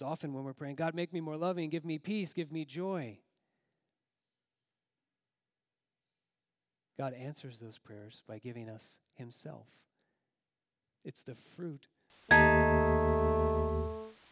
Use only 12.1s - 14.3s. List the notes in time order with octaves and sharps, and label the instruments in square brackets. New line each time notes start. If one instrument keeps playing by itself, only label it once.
[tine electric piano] D#2 G4 B6 [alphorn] A3 [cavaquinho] D#4 A5 [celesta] G#6